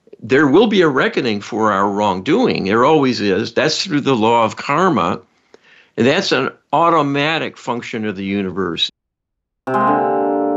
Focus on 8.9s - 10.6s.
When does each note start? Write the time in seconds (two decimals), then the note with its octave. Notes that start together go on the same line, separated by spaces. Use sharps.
9.67 C3
9.74 G#3
9.81 A#3
9.87 D3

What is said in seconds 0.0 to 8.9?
There will be a reckoning for our wrongdoing. There always is. That's through the law of karma. And that's an automatic function of the universe.